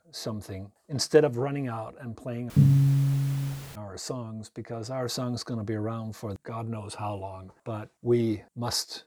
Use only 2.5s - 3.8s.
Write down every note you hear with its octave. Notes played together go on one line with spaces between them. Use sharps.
C#3